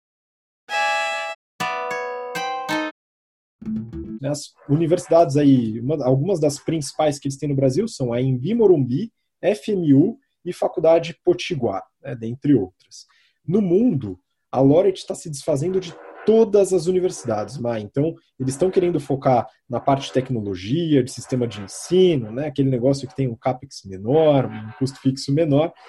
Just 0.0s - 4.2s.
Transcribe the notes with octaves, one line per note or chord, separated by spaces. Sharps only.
D5 E5 G#5
B3 D5 E5
C#5
C5 G5 B5
D#4 A4 D#5
F1 A3
D#2 A#2
D2 E4
A3 E4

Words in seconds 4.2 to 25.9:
Né? As universidades aí, uma, algumas das principais que eles têm no Brasil são a Embi Morumbi, FMU e Faculdade Potiguar, né? dentre outras. No mundo, a Loret está se desfazendo de todas as universidades, Mai. Então, eles estão querendo focar na parte de tecnologia, de sistema de ensino, né? aquele negócio que tem um CAPEX menor, um custo fixo menor,